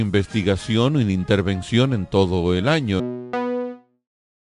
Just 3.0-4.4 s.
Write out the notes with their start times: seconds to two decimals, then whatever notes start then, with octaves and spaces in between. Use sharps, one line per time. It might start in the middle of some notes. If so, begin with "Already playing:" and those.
Already playing: B2
3.33 B3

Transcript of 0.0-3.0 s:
investigación, una intervención en todo el año